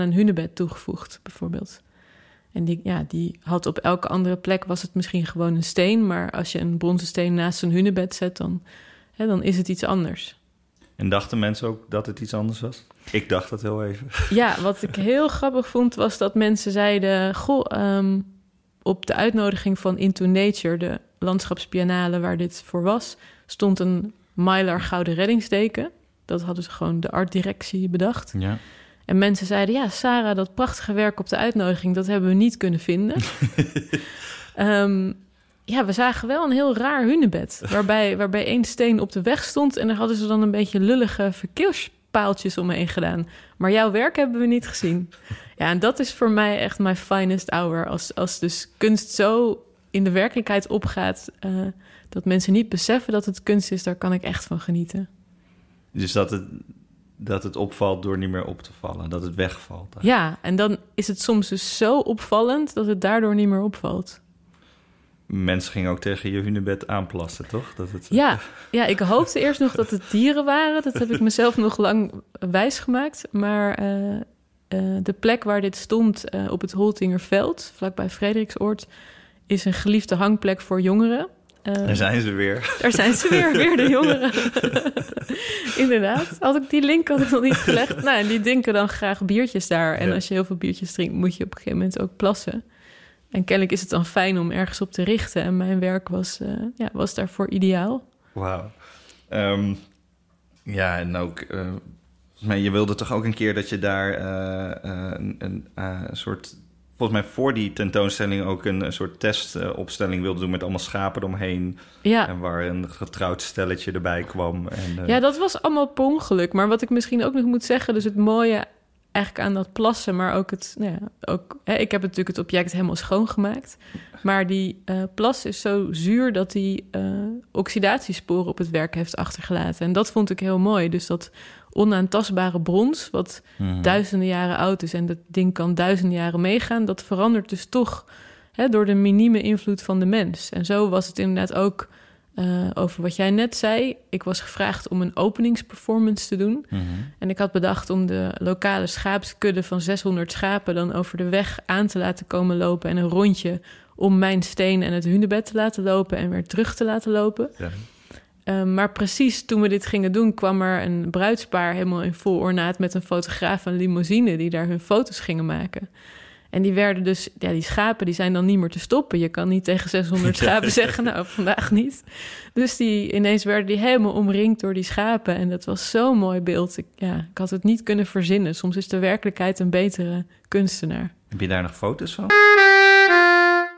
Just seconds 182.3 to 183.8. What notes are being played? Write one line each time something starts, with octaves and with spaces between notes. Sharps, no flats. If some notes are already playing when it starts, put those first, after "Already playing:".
Already playing: G#4
G4
F4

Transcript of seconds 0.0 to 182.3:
een hunebed toegevoegd, bijvoorbeeld. En die, ja, die had op elke andere plek was het misschien gewoon een steen, maar als je een bronzen steen naast een hunebed zet, dan, hè, dan is het iets anders. En dachten mensen ook dat het iets anders was? Ik dacht dat heel even. Ja, wat ik heel grappig vond, was dat mensen zeiden: Goh, um, op de uitnodiging van Into Nature, de landschapspianale waar dit voor was, stond een Mylar gouden reddingsdeken. Dat hadden ze gewoon de artdirectie bedacht. Ja. En mensen zeiden, ja, Sarah, dat prachtige werk op de uitnodiging... dat hebben we niet kunnen vinden. um, ja, we zagen wel een heel raar hunebed... Waarbij, waarbij één steen op de weg stond... en daar hadden ze dan een beetje lullige verkeerspaaltjes omheen gedaan. Maar jouw werk hebben we niet gezien. Ja, en dat is voor mij echt mijn finest hour. Als, als dus kunst zo in de werkelijkheid opgaat... Uh, dat mensen niet beseffen dat het kunst is, daar kan ik echt van genieten. Dus dat het, dat het opvalt door niet meer op te vallen, dat het wegvalt. Eigenlijk. Ja, en dan is het soms dus zo opvallend dat het daardoor niet meer opvalt. Mensen gingen ook tegen je hunebed aanplassen, toch? Dat het... ja, ja, ik hoopte eerst nog dat het dieren waren. Dat heb ik mezelf nog lang wijsgemaakt. Maar uh, uh, de plek waar dit stond uh, op het Holtingerveld, vlakbij Frederiksoord, is een geliefde hangplek voor jongeren. Uh, daar zijn ze weer. Daar zijn ze weer, weer de jongeren. Inderdaad. Had ik die link had ik nog niet gelegd. Nou, en die drinken dan graag biertjes daar. En ja. als je heel veel biertjes drinkt, moet je op een gegeven moment ook plassen. En kennelijk is het dan fijn om ergens op te richten. En mijn werk was, uh, ja, was daarvoor ideaal. Wauw. Um, ja, en ook... Uh, maar je wilde toch ook een keer dat je daar uh, een, een soort volgens mij voor die tentoonstelling ook een, soort testopstelling wilde doen met allemaal schapen eromheen. Ja. En waar een getrouwd stelletje erbij kwam. En, uh... Ja, dat was allemaal per ongeluk. Maar wat ik misschien ook nog moet zeggen, dus het mooie eigenlijk aan dat plassen, maar ook het, nou ja, ook, hè, ik heb natuurlijk het object helemaal schoongemaakt. Maar die uh, plas is zo zuur dat die uh, oxidatiesporen op het werk heeft achtergelaten. En dat vond ik heel mooi. Dus dat onaantastbare brons, wat Mhm. duizenden jaren oud is en dat ding kan duizenden jaren meegaan, dat verandert dus toch hè, door de minieme invloed van de mens. En zo was het inderdaad ook uh, over wat jij net zei. Ik was gevraagd om een openingsperformance te doen. Mhm. En ik had bedacht om de lokale schaapskudde van 600 schapen dan over de weg aan te laten komen lopen en een rondje om mijn steen en het hunebed te laten lopen en weer terug te laten lopen. Ja. Uh, maar precies toen we dit gingen doen, kwam er een bruidspaar helemaal in vol ornaat met een fotograaf en limousine die daar hun foto's gingen maken. En die werden dus, ja, die schapen die zijn dan niet meer te stoppen. Je kan niet tegen 600 schapen zeggen, nou, vandaag niet. Dus die, ineens werden die helemaal omringd door die schapen. En dat was zo'n mooi beeld. Ik, ja, ik had het niet kunnen verzinnen. Soms is de werkelijkheid een betere kunstenaar. Heb je daar nog foto's van?